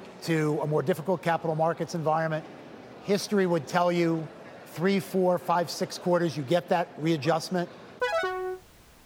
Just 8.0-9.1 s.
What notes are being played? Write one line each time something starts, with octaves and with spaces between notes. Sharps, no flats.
B4
G#5
E5
F#5
F#4